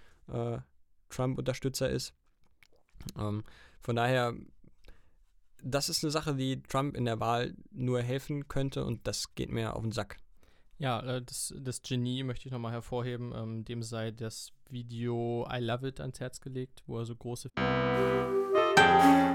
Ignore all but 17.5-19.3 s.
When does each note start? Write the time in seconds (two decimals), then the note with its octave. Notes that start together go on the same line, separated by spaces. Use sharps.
17.57 C2 B3
17.95 G4
18.55 F4 A4 D#5
18.77 F2 G#4 G5 A5
19.01 C#4